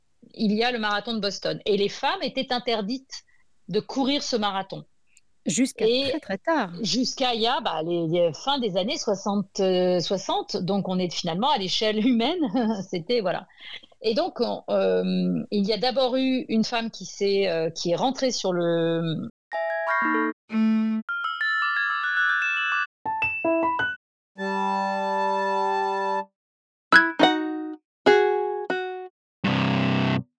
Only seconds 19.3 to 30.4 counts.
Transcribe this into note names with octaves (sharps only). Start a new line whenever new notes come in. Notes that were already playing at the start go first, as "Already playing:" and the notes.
E5 G#5 A#6
G#6
B5 C#6 F6 G6 A#6 C7
A#3 D#4
A4
A3
F6
E6
A6
D6
G#6
E6
F#6
F#6
G6
E7
F#7
D6
A5
E7
E4
B5
F#6
G3 A5
E4 E6 F#6 G#6
D#4 F#4 F#5
F#4 G#4
F#4
G2 C3